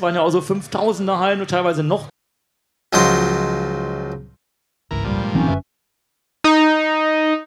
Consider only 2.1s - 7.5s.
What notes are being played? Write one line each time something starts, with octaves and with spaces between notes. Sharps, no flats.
C#2 F3 F#3 D#4 C6
G1 C#2 G#2 E3 A#4
G2 A#2 F3 G3
G#3
G#1 E3 F#3 C4 C#4 D#4
G1 F#2 D3 B4 E5
D#4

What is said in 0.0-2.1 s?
waren ja auch so 5000er Hallen und teilweise noch